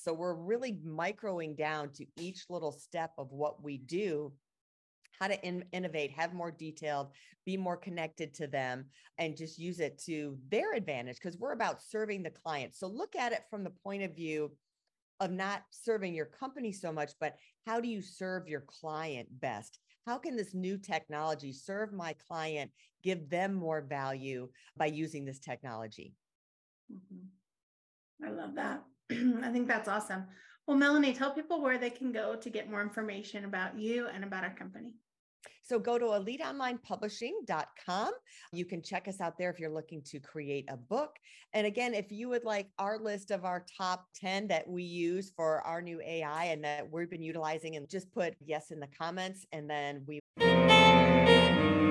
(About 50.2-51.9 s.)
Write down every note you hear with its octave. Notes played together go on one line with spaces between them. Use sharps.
E2 C3 F3 A#4
A4
A#4
G2 D#3